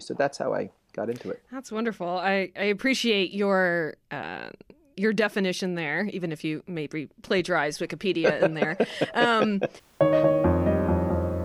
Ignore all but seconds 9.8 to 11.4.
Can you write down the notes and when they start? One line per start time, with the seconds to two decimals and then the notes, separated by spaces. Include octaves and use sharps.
10.01 D#3 C#5
10.13 D#5
10.23 D#3 C#5
10.44 F2
10.66 G3 D#5
10.88 F2
11.10 F2